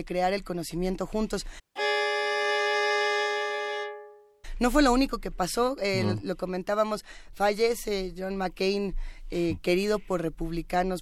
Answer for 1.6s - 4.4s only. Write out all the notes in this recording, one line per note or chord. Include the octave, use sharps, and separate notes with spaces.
G#4 D5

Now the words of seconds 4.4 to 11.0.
No fue lo único que pasó, lo comentábamos, fallece John McCain eh, querido por republicanos,